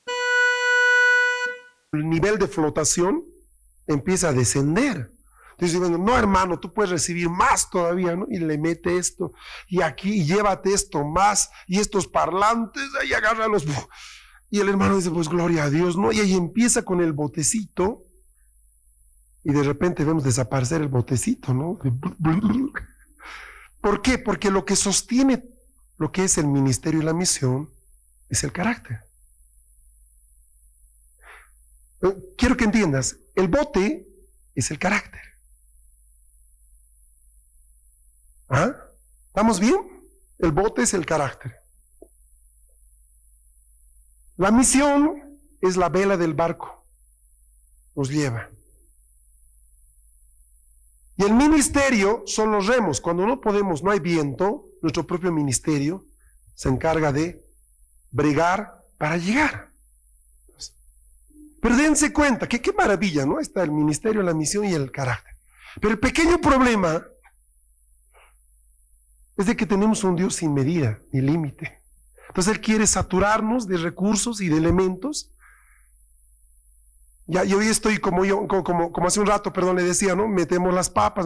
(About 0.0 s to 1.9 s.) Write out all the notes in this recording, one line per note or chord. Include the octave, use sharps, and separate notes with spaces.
B4 F#6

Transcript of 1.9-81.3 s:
nivel de flotación empieza a descender. Entonces, no hermano, tú puedes recibir más todavía, ¿no? Y le mete esto, y aquí, llévate esto más, y estos parlantes, ahí agarra los... Y el hermano dice, pues gloria a Dios, ¿no? Y ahí empieza con el botecito, y de repente vemos desaparecer el botecito, ¿no? ¿Por qué? Porque lo que sostiene lo que es el ministerio y la misión es el carácter. Eh, quiero que entiendas, el bote es el carácter. ¿Ah? ¿Vamos bien? El bote es el carácter. La misión es la vela del barco. Nos lleva. Y el ministerio son los remos. Cuando no podemos, no hay viento, nuestro propio ministerio se encarga de bregar para llegar. Pero dense cuenta que qué maravilla, ¿no? Está el ministerio, la misión y el carácter. Pero el pequeño problema es de que tenemos un Dios sin medida ni límite. Entonces Él quiere saturarnos de recursos y de elementos ya, yo hoy estoy como yo, como, como, hace un rato, perdón, le decía, ¿no? Metemos las papas,